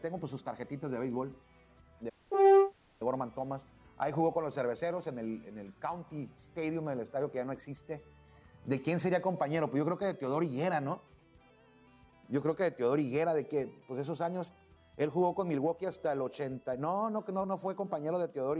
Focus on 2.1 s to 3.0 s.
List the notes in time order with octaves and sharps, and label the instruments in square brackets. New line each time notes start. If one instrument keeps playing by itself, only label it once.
[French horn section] G4